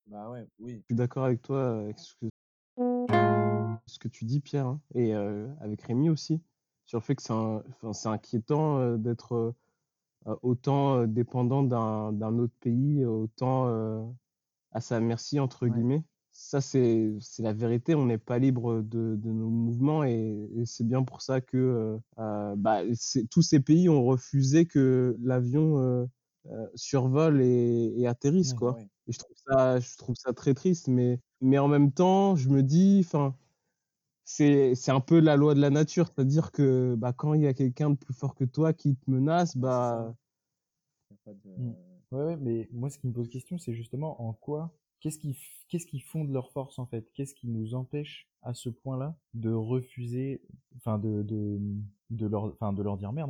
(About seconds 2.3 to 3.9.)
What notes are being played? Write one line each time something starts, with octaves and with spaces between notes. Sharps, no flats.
B3
A2 G#3 F4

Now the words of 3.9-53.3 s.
ce que tu dis, Pierre, hein, et avec Rémi aussi sur le fait que c'est enfin, inquiétant euh, d'être euh, euh, autant dépendant d'un autre pays, autant à sa merci, entre guillemets. Ça, c'est la vérité. On n'est pas libre de, de, nos mouvements et, et c'est bien pour ça que euh, bah, tous ces pays ont refusé que l'avion euh, survole et, et atterrisse. quoi. Et je trouve, ça, je trouve ça très triste. Mais, mais en même temps, je me dis, enfin, c'est c'est un peu la loi de la nature, c'est-à-dire que bah, quand il y a quelqu'un de plus fort que toi qui te menace, bah. Mmh. Ouais, ouais, mais moi, ce qui me pose question, c'est justement en quoi, qu'est-ce qui, qu'est-ce qui fonde leur force en fait? Qu'est-ce qui nous empêche à ce point-là de refuser, enfin de de de leur, enfin de leur dire merde